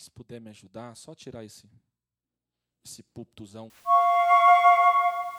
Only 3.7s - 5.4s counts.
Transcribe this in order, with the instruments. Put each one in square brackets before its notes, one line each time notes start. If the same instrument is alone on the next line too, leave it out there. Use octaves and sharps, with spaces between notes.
[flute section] F5 C#6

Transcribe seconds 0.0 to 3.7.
se puder me ajudar, só tirar esse, esse púlpitozão